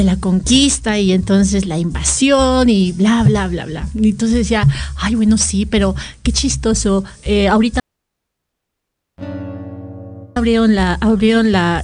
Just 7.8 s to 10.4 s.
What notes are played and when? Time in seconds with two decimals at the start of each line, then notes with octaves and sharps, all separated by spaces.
9.18 F#2 A2 C#4 D4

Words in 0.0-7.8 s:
la conquista y entonces la invasión y bla, bla, bla, bla. Y entonces decía, ay, bueno, sí, pero qué chistoso. Eh, ahorita